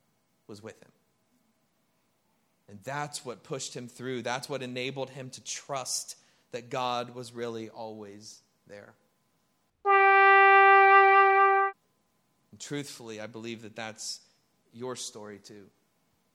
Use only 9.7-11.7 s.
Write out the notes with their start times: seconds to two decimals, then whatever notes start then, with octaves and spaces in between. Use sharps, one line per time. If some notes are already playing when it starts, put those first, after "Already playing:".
9.86 G4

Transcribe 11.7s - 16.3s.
And truthfully, I believe that that's your story too.